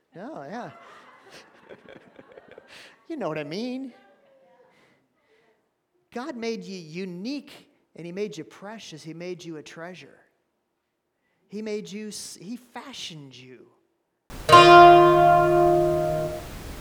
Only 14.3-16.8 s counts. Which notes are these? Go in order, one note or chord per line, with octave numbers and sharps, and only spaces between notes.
D#3 F4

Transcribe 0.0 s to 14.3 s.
Oh, yeah. you know what I mean. God made you unique and He made you precious. He made you a treasure. He made you, He fashioned you.